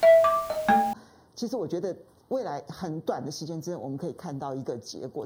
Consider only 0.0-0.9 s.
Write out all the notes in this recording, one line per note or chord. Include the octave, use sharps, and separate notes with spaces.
E5
D6
D#5
A3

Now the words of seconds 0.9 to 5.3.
嗯、其实我觉得。未来很短的时间之内，我们可以看到一个结果。